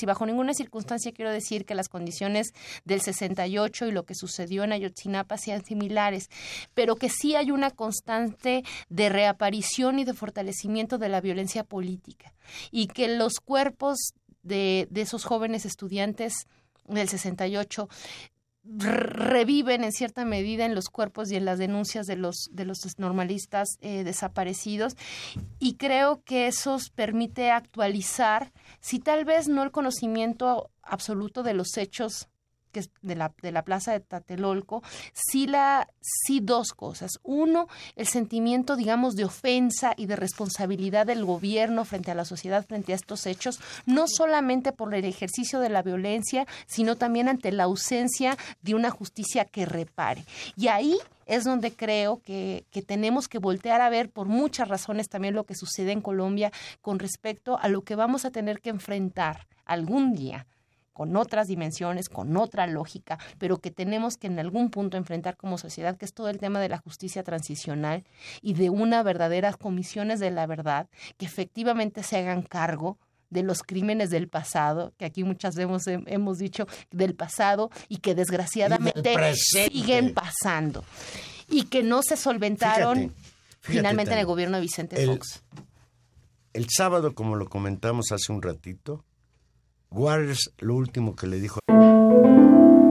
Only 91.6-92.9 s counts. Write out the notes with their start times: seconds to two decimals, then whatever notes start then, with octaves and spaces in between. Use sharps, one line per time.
91.69 A3
92.10 B3
92.24 C4
92.37 D4
92.50 E4